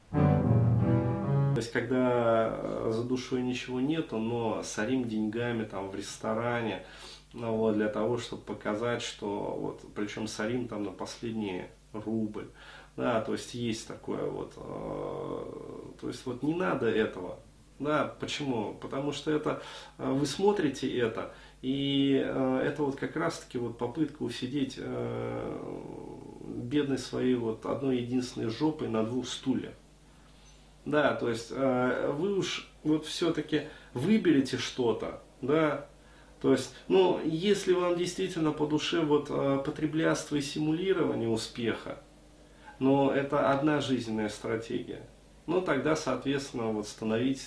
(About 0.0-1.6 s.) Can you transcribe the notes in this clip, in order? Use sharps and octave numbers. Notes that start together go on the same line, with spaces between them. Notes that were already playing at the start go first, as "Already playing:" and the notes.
F#2 D3 F#3 G3 B3 C4
E2 G2 A#2 C#3
B2 E3 G3
C#3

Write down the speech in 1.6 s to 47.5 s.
есть когда за душой ничего нету, но сорим деньгами там в ресторане, ну, вот, для того, чтобы показать, что вот, причем Сарим там на последний рубль, да, то есть есть такое вот, э, то есть вот не надо этого, да, почему? Потому что это, э, вы смотрите это, и э, это вот как раз-таки вот попытка усидеть бедной своей вот одной единственной жопой на двух стульях. Да, то есть вы уж вот все-таки выберете что-то, да, то есть, ну, если вам действительно по душе вот потреблятство и симулирование успеха, но это одна жизненная стратегия, ну, тогда, соответственно, вот становитесь